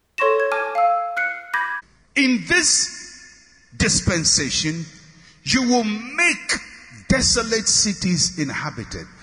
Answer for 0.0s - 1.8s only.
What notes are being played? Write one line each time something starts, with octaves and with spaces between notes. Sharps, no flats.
A4 C#5 C6 C#6 A#6 E7
G#6
G#5 A5 D6 F6 D#7
F5 E6
F6 F#6 C7 C#7
B5 D6 G6 G#6 A#6 B6